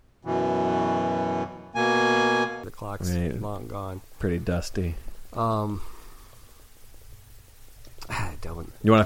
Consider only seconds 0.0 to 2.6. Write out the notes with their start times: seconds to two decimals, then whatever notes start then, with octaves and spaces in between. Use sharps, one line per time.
0.25 F#2 B2 E3
1.75 B2 A#3 G#5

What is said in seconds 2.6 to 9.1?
the clock's Right. long gone. Pretty dusty. Um, I don't. You want